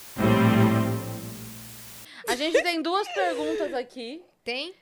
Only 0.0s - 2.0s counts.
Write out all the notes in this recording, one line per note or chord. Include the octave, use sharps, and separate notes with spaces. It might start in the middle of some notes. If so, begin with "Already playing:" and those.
A#1 A2 G3 C4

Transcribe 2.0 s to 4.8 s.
A gente tem duas perguntas aqui Tem?